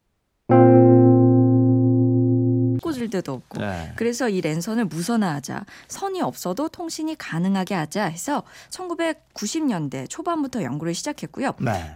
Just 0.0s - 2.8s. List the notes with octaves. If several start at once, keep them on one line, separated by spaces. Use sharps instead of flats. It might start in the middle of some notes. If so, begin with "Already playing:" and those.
A#2 C4 F4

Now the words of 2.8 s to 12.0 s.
꽂을 데도 없고. 네. 그래서 이 랜선을 무선화하자. 선이 없어도 통신이 가능하게 하자 해서 1990년대 초반부터 연구를 시작했고요. 네.